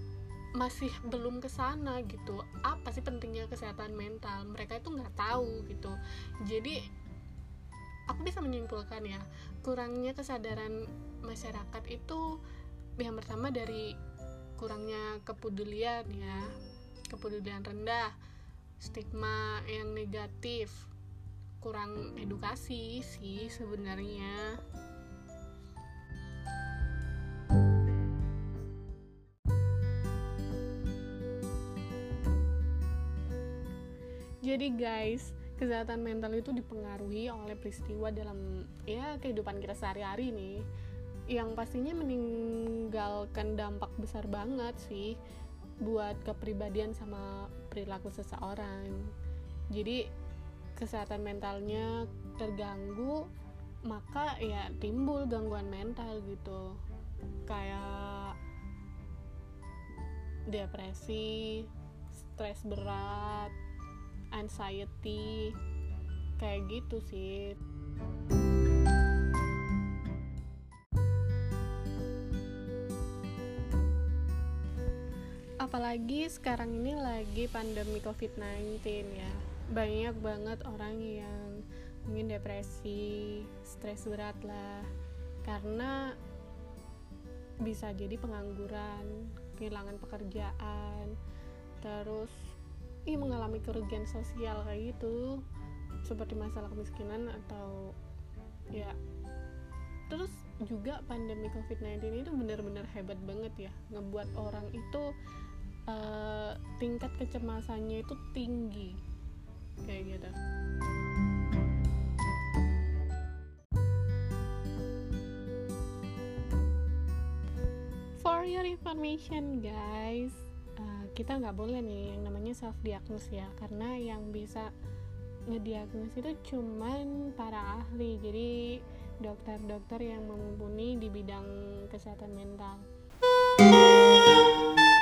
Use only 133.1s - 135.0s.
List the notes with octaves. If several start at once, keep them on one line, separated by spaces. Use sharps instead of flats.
B4
G#3 G4 F5
A#4
D#3
A5